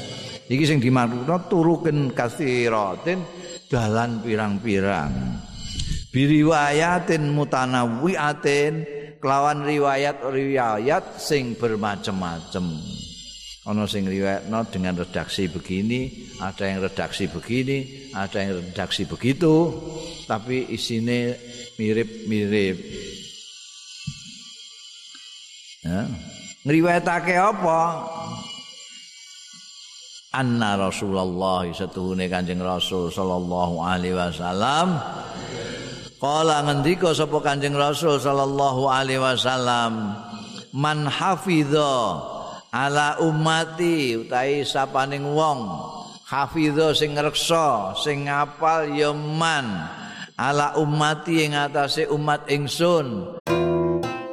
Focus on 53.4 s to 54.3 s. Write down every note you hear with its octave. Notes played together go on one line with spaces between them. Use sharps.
E2 F4
C4